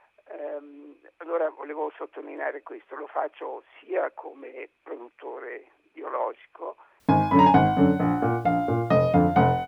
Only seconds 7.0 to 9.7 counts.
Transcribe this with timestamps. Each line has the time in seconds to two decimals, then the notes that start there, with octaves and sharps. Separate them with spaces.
7.09 G#1 G#5
7.31 F#2 D3 B5
7.39 A#5
7.46 G#5
7.54 G#1 F#5
7.77 F#2 D3
8.00 A#1
8.22 A#2
8.45 A#1 F5
8.68 A#2
8.90 F1 D#5
9.14 F2 D3 F5
9.36 F1 F#5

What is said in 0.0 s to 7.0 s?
Ehm, allora volevo sottolineare questo, lo faccio sia come produttore biologico